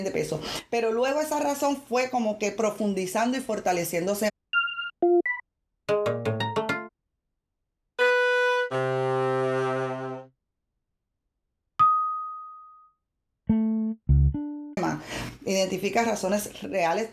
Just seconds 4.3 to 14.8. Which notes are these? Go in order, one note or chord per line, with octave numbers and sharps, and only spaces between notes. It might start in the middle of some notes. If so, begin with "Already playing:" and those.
F6
F4
B5
G#3
A#2
A2
A#5
A3
F4
B4
C3
D#6
A3
C#2
D4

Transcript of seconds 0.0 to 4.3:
de peso. Pero luego esa razón fue como que profundizando y fortaleciéndose